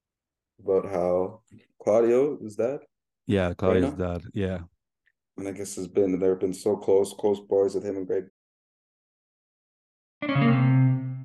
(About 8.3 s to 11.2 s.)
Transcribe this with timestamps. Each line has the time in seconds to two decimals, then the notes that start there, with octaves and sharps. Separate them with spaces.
10.22 D4
10.29 C#4
10.35 C#3
10.42 A#3
10.48 C3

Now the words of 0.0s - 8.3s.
about how Claudio is that? yeah. Claudio's Reyna? dad, yeah, And I guess has been they've been so close, close boys with him and Greg